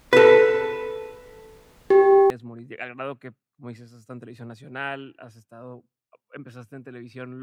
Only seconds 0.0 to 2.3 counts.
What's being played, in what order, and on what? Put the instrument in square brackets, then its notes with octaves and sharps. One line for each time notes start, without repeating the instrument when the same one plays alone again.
[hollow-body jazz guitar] A4 B4
[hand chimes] G4